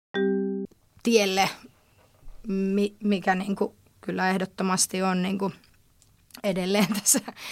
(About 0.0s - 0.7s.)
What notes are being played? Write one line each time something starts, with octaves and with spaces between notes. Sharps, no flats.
G3 C4 G4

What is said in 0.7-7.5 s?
tielle, mi, mikä niin kuin kyllä ehdottomasti on niin kuin edelleen tässä,